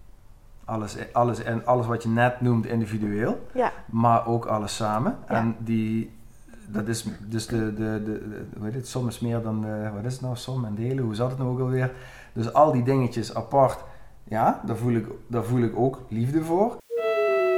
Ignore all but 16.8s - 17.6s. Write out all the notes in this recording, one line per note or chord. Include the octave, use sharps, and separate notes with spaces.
A#4
A4 E5
G#4
G4
F#4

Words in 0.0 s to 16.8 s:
Alles, alles en alles wat je net noemt individueel. Ja, maar ook alles samen. Ja. En die, dat is dus de, de, de, de hoe heet het, som is meer dan, de, wat is het nou, som en delen, hoe zat het nou ook alweer? Dus al die dingetjes apart, ja, daar voel ik, daar voel ik ook liefde voor.